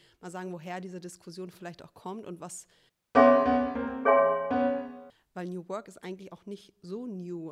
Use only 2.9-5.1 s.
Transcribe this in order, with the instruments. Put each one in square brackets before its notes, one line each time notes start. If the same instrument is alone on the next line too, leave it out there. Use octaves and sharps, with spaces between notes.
[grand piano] B3 C#4 [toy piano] G#4 C#5 E5 G#5 C6
[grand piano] B3 C#4
A#3 C4
[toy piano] G#4 C#5 E5 G#5 C6
[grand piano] B3 C#4